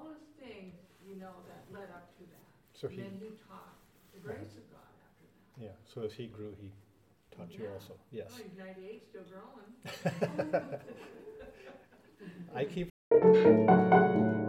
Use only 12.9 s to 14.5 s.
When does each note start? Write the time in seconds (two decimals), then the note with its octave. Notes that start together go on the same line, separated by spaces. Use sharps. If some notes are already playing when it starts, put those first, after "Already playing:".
13.11 A#4
13.22 F#3 A4
13.45 A2 A#4
13.68 F#3 F#5
13.91 F#3 F#5
14.14 A2